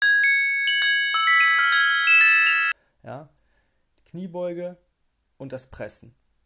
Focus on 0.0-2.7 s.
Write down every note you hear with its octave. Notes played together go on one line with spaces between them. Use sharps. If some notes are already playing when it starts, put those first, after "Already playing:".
G#6
C#7
F#7
G#6
E6
B6
D#7
F6
G#6
E7
A6
F7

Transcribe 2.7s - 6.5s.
ja, die Kniebeuge und das Pressen.